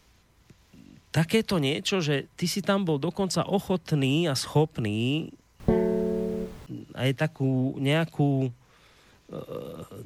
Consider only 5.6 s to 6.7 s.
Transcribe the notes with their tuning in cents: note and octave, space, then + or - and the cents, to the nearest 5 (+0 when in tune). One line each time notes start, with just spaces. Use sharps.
F#3 -20 A3 +0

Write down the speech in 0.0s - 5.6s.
takéto niečo, že ty si tam bol dokonca ochotný a schopný